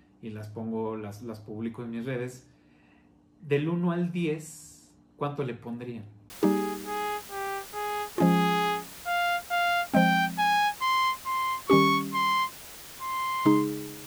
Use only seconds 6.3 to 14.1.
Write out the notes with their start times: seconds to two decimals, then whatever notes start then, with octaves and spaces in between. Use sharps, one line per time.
6.43 G3 A#3 D#4 G4 G#4
6.86 G#4
7.31 G4
7.74 G#4
8.18 F3 G#3 C#4 F4 G#4
9.06 F5
9.51 F5
9.94 F3 G#3 C4 G5
10.38 G#5
10.82 C6
11.26 C6
11.69 D#3 G3 C#4 G4 C#6
12.14 C6
13.02 C6
13.45 C#3 G#3 D#4 G#4